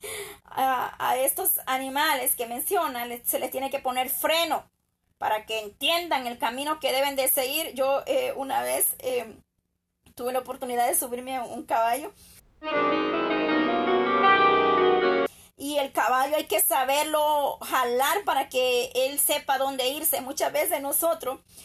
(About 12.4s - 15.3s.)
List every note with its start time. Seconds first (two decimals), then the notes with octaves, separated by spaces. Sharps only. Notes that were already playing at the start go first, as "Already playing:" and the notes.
12.63 D#4
12.71 F#2 D#3 G#3 C4 D4
12.91 D#4
13.10 E4
13.28 D#4
13.47 B2 G3 A#3 C#4 D#4
13.66 F4
13.85 F#4
14.04 G4
14.23 F#2 D#3 G#3 B3 G4
14.49 G4
14.74 F#4
15.00 A#2 G3 A#3 C#4 F#4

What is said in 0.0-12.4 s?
a, estos animales que menciona se les tiene que poner freno para que entiendan el camino que deben de seguir. Yo eh, una vez eh, tuve la oportunidad de subirme a un caballo